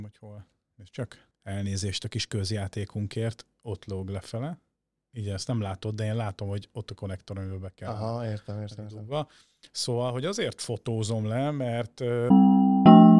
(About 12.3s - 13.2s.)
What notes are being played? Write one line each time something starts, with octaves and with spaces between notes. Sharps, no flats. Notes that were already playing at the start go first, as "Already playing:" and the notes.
Already playing: G3 C4 G5
F3 A3 D4 G5